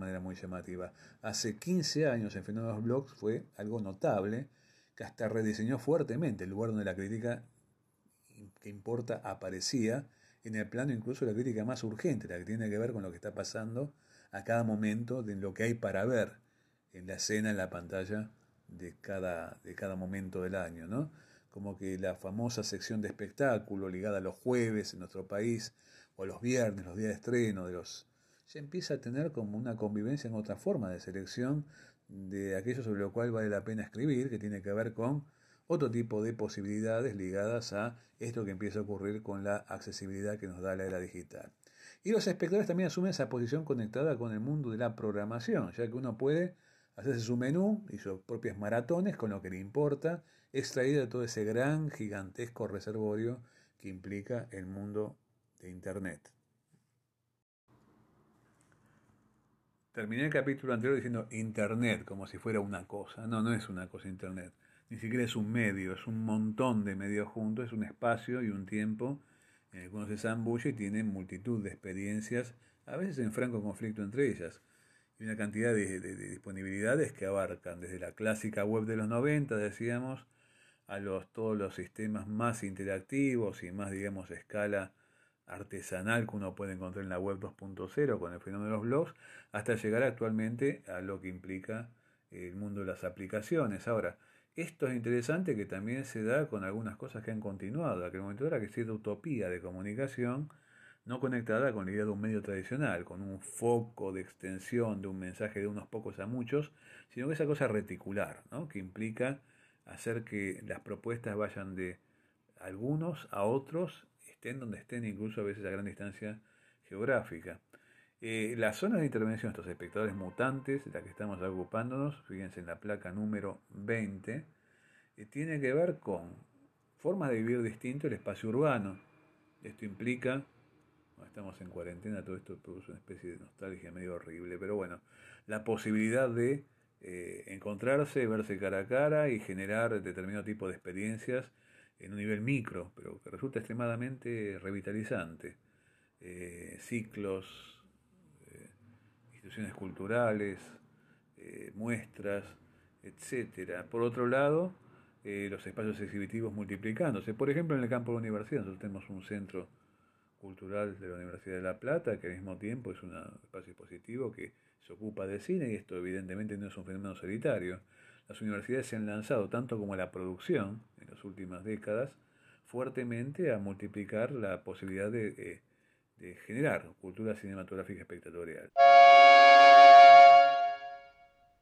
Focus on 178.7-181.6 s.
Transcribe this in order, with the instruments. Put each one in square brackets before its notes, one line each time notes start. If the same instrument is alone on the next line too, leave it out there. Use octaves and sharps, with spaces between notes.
[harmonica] C#5 F5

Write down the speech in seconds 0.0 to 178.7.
manera muy llamativa. Hace 15 años en Fenómenos Blogs fue algo notable que hasta rediseñó fuertemente el lugar donde la crítica que importa aparecía en el plano incluso de la crítica más urgente, la que tiene que ver con lo que está pasando a cada momento, de lo que hay para ver en la escena, en la pantalla de cada, de cada momento del año, ¿no? Como que la famosa sección de espectáculo ligada a los jueves en nuestro país, o a los viernes, los días de estreno, de los se empieza a tener como una convivencia en otra forma de selección de aquello sobre lo cual vale la pena escribir, que tiene que ver con otro tipo de posibilidades ligadas a esto que empieza a ocurrir con la accesibilidad que nos da la era digital. Y los espectadores también asumen esa posición conectada con el mundo de la programación, ya que uno puede hacerse su menú y sus propias maratones con lo que le importa, extraído de todo ese gran, gigantesco reservorio que implica el mundo de Internet. Terminé el capítulo anterior diciendo Internet, como si fuera una cosa. No, no es una cosa Internet. Ni siquiera es un medio, es un montón de medios juntos, es un espacio y un tiempo en el que uno se zambulle y tiene multitud de experiencias, a veces en franco conflicto entre ellas. Y una cantidad de, disponibilidades que abarcan desde la clásica web de los 90, decíamos, a los, todos los sistemas más interactivos y más, digamos, escala artesanal que uno puede encontrar en la web 2.0 con el fenómeno de los blogs, hasta llegar actualmente a lo que implica el mundo de las aplicaciones. Ahora, esto es interesante que también se da con algunas cosas que han continuado. Aquel momento era que cierta utopía de comunicación no conectada con la idea de un medio tradicional, con un foco de extensión de un mensaje de unos pocos a muchos, sino que esa cosa reticular, ¿no? que implica hacer que las propuestas vayan de algunos a otros estén donde estén, incluso a veces a gran distancia geográfica. Eh, las zonas de intervención, estos espectadores mutantes, de la que estamos ocupándonos, fíjense en la placa número 20, tiene que ver con formas de vivir distinto el espacio urbano. Esto implica, estamos en cuarentena, todo esto produce una especie de nostalgia medio horrible, pero bueno, la posibilidad de eh, encontrarse, verse cara a cara y generar determinado tipo de experiencias en un nivel micro, pero que resulta extremadamente revitalizante. Eh, ciclos, eh, instituciones culturales, muestras, etcétera. Por otro lado, los espacios exhibitivos multiplicándose. Por ejemplo, en el campo de la universidad, nosotros tenemos un centro cultural de la Universidad de La Plata, que al mismo tiempo es un espacio expositivo que se ocupa de cine, y esto evidentemente no es un fenómeno solitario. Las universidades se han lanzado, tanto como la producción, en las últimas décadas, fuertemente a multiplicar la posibilidad de, eh, generar cultura cinematográfica espectatorial.